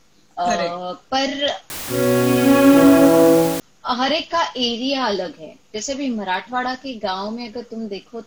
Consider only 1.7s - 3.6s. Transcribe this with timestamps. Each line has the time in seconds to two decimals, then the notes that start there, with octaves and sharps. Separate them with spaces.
1.90 B2 C#4
2.73 E3